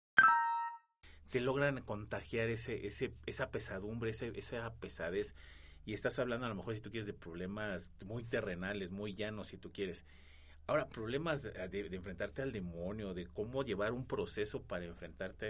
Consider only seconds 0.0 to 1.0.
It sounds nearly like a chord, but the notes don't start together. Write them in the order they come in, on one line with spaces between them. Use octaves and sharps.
G6 E6 A#5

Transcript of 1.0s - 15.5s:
te logran contagiar ese, ese, esa pesadumbre, ese, esa pesadez. Y estás hablando a lo mejor, si tú quieres, de problemas muy terrenales, muy llanos, si tú quieres. Ahora, problemas de, de- enfrentarte al demonio, de cómo llevar un proceso para enfrentarte a